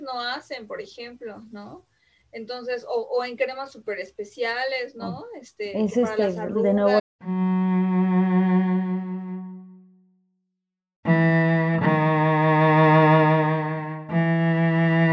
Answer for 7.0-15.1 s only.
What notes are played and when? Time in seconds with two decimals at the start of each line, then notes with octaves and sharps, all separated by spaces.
7.25 F#3
11.06 E3
11.82 D#3
14.10 E3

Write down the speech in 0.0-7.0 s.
no hacen, por ejemplo, ¿no? Entonces, o, o en cremas súper especiales, ¿no? Este, es este, de nuevo